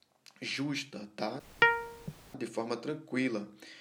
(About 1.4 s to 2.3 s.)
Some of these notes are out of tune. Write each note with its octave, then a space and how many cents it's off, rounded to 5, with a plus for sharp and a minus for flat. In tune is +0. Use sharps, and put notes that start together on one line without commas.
A#4 +0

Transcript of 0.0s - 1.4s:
justa, tá?